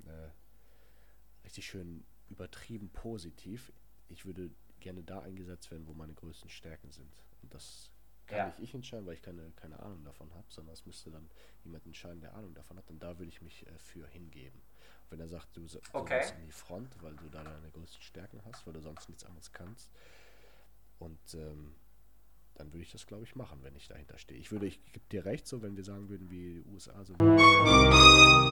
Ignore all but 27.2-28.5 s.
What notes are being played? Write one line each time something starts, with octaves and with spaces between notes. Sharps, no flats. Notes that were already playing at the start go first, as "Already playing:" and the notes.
Already playing: G#2 E3
C#6
C2 C3 D#3 D6
D#6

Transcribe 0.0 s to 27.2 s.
äh, richtig schön übertrieben positiv. Ich würde gerne da eingesetzt werden, wo meine größten Stärken sind. Und das kann ja. nicht ich entscheiden, weil ich keine, keine Ahnung davon habe, sondern es müsste dann jemand entscheiden, der Ahnung davon hat. Und da würde ich mich äh, für hingeben. wenn er sagt, du, du okay. in die Front, weil du da deine größten Stärken hast, weil du sonst nichts anderes kannst. Und ähm, dann würde ich das, glaube ich, machen, wenn ich dahinter stehe. Ich würde, ich gebe dir recht, so wenn wir sagen würden, wie die USA, so